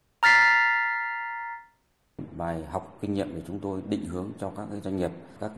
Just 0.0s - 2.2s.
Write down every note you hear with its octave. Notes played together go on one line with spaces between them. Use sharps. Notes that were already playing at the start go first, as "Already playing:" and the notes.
A#5 F6 A6 B6 C7